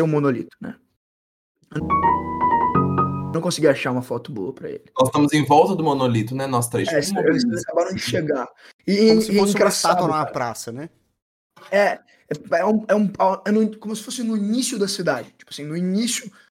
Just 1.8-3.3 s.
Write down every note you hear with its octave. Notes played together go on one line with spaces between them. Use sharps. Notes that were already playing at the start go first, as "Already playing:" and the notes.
Already playing: E2 D#3 F#3 A#3
C#6
A#5
B5
B5
A#5
B5
F#2 C#3 F#3 D#6
D#6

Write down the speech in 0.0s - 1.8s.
o monolito, né? Eu